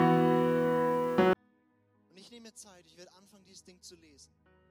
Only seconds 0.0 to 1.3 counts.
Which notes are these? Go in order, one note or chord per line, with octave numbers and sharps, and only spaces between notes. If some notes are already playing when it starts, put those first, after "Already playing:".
Already playing: E3 B3 F#4
F#3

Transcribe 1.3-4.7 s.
Und ich nehme mir Zeit, ich werde anfangen, dieses Ding zu lesen.